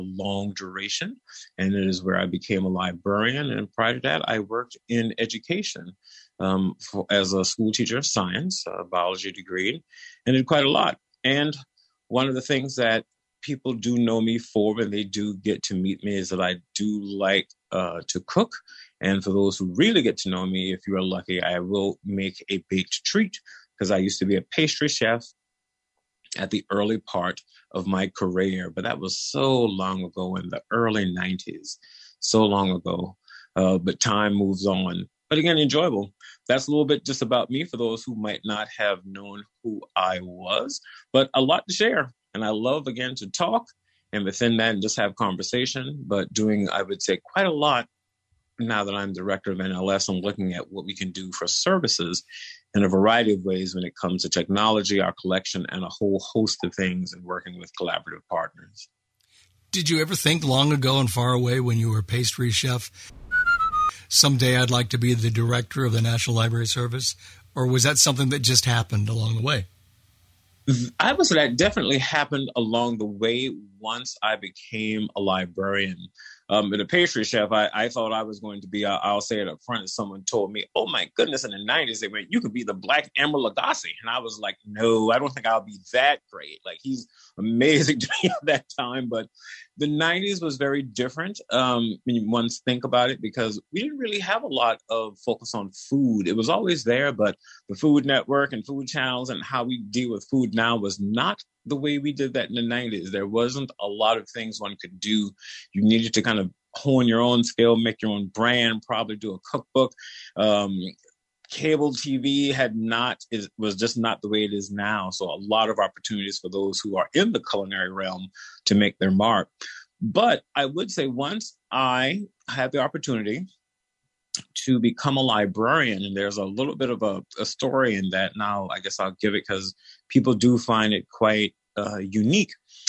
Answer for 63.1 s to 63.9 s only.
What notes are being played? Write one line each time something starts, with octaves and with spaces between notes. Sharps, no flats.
F#6
F6
E6
D#6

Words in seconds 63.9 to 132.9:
someday I'd like to be the director of the National Library Service? Or was that something that just happened along the way? I would say that definitely happened along the way once I became a librarian um, and a pastry chef, I, I thought I was going to be, I'll, I'll say it up front, someone told me, oh my goodness, in the 90s, they went, you could be the black Emeril Lagasse. And I was like, no, I don't think I'll be that great. Like he's amazing to me at that time. But the 90s was very different um, when once think about it because we didn't really have a lot of focus on food. It was always there, but the Food Network and food channels and how we deal with food now was not the way we did that in the 90s. There wasn't a lot of things one could do. You needed to kind of hone your own skill, make your own brand, probably do a cookbook. Um, cable TV had not is was just not the way it is now. So a lot of opportunities for those who are in the culinary realm to make their mark. But I would say once I had the opportunity to become a librarian, and there's a little bit of a, a story in that. Now I guess I'll give it because people do find it quite uh, unique.